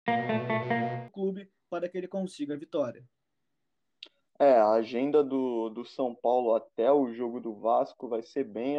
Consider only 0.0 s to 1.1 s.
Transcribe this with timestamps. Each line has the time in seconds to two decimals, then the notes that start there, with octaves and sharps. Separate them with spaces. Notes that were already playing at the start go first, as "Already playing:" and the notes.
0.08 A#2 A#3
0.19 B2
0.29 A#2 A3
0.40 B2
0.50 A#2 A3
0.62 B2
0.70 A#2 A#3
0.83 B2